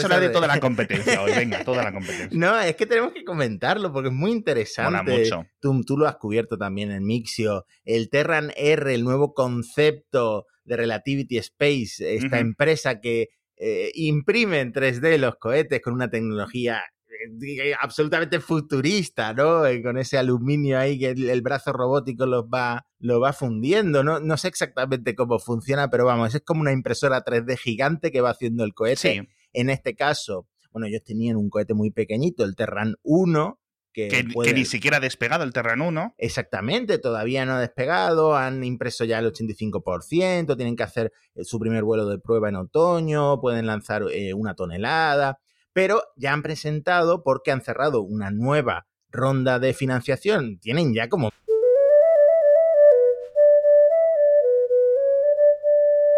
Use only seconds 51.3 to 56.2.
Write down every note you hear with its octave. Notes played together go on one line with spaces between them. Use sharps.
A4
B4
C#5
D5
E5
D5
E5
D5
E5
D5
B4
D5
D5
E5
D5
B4
B4
C#5
D5
D5
D5